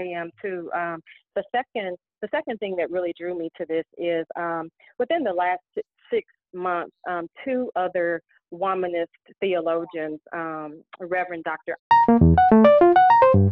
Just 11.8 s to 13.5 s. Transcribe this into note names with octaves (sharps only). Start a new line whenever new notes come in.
A#5
A#3
E2
F#5
A3
D5
F4
F#5
A#5
C5
G2